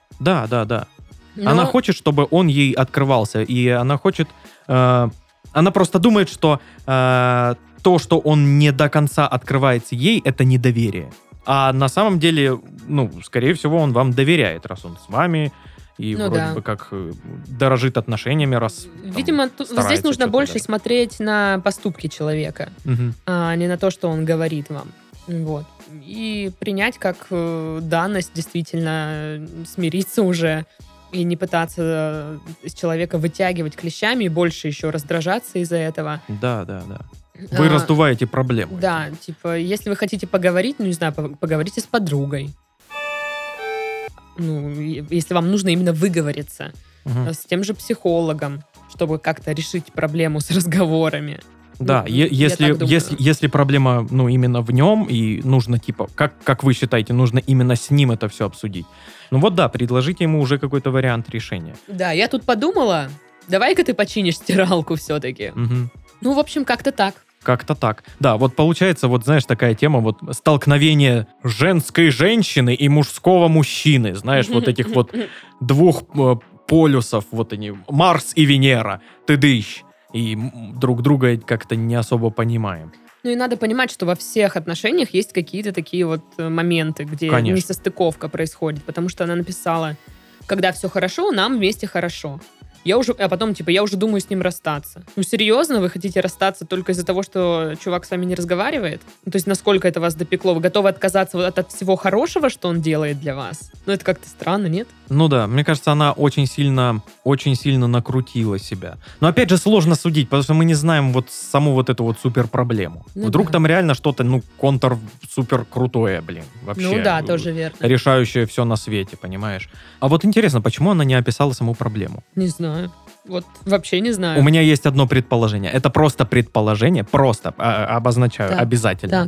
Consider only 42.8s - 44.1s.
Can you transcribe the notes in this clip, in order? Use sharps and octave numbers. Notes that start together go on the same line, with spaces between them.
D5 A5
A4 G5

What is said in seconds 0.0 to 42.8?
Да, да, да. Но- Она хочет, чтобы он ей открывался, и она хочет... э, она просто думает, что э, то, что он не до конца открывается ей, это недоверие. А на самом деле, ну, скорее всего, он вам доверяет, раз он с вами, и Ну вроде да. бы как э, дорожит отношениями, раз... там, Видимо, старается здесь нужно больше дать. смотреть на поступки человека, Мгм. а не на то, что он говорит вам. Вот. И принять как э, данность, действительно э, смириться уже и не пытаться из человека вытягивать клещами и больше еще раздражаться из-за этого. Да, да, да. Вы А, раздуваете проблему. Да, типа, если вы хотите поговорить, ну, не знаю, по- поговорите с подругой.